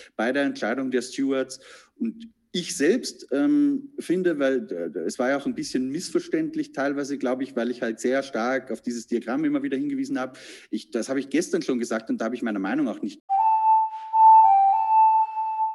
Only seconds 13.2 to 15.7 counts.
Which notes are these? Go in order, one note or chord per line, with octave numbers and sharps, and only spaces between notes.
G5
A5
A5
G5
A5
A5